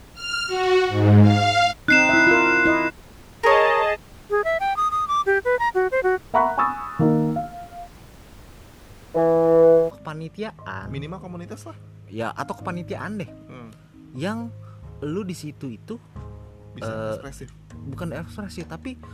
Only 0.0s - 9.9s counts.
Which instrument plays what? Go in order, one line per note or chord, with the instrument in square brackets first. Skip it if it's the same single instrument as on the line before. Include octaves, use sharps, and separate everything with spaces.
[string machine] F6
F#4
G#2
F5
[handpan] C4 D#4 [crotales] F#6 C7 E7
[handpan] E4 E5
F4 A#4
E4 D#5
[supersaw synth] G#4 D#5 A5 [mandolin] A#4 C#5
[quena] G#4
E5
G5
D#6
D#6
D6
G4
B4
A#5
F#4
C5
F#4
[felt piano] E5 F#5 A#5 B5 C#6 F#6
G#5 B5 C#6 D#6 E6 A6
D#3 A#3 D#4
F5
[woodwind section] E3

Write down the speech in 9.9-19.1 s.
kepanitiaan Minimal komunitas lah. ya atau kepanitiaan deh Hmm. yang lu di situ itu Bisa ekspresif. bukan ekspresi tapi